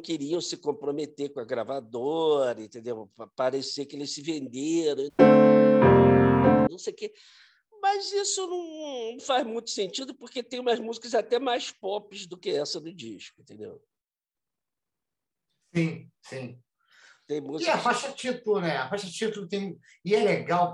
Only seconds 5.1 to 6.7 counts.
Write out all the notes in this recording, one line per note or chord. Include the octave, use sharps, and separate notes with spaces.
D3 A3 C4
F2 C3 G3 A#3
D3 A3 C4